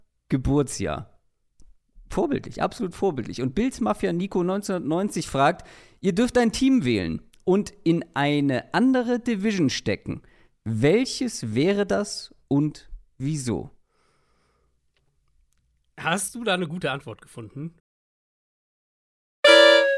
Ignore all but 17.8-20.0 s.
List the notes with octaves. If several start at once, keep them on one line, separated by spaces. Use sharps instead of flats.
E4 A#4 C#5 D5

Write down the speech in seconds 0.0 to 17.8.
Geburtsjahr. Vorbildlich, absolut vorbildlich. Und Bills Mafia Nico 1990 fragt, ihr dürft ein Team wählen und in eine andere Division stecken. Welches wäre das und wieso? Hast du da eine gute Antwort gefunden?